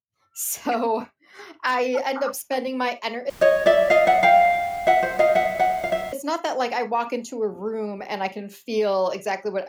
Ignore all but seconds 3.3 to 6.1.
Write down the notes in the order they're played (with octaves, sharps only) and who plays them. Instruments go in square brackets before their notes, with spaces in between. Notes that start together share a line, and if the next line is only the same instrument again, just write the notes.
[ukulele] C#5 D#5
D5 E5
D#5 F5
E5 F#5
F5 G5
E5 F#5
C5
D#5 F5
E5 F#5
E5 F#5
F5
E5